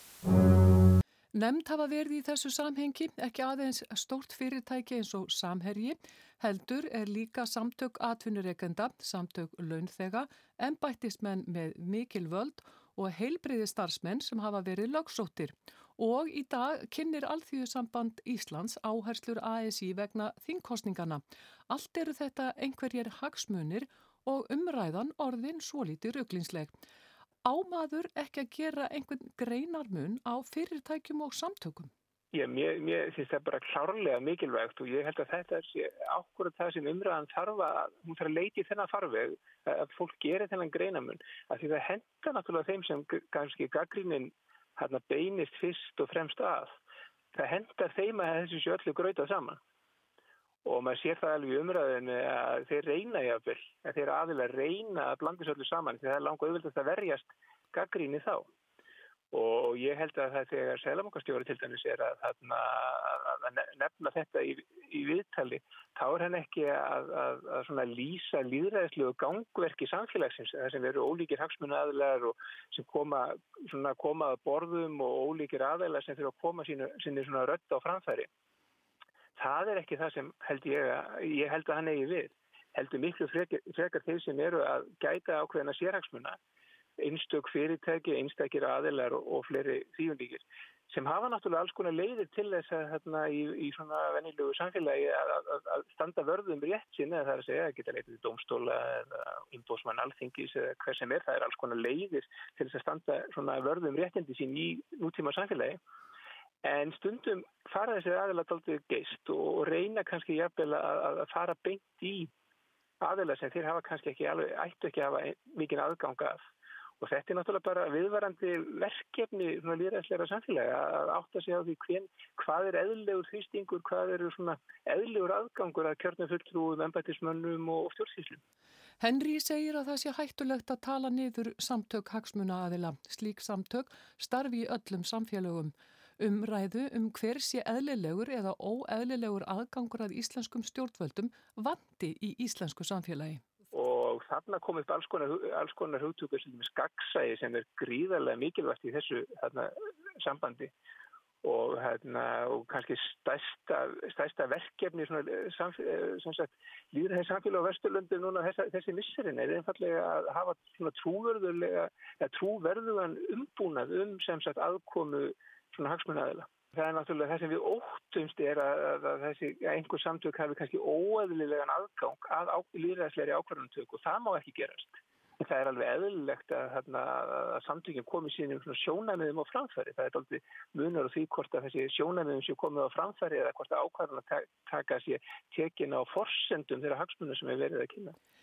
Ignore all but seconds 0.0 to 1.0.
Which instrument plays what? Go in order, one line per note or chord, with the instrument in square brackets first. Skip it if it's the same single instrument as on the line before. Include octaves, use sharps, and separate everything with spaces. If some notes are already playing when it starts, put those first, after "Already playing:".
[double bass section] F#2 F#3